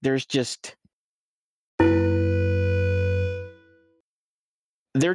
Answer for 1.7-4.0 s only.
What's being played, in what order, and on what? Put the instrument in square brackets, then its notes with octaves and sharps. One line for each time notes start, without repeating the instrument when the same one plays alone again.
[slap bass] F#2 A#3 [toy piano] E4 [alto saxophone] B4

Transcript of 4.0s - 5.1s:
they're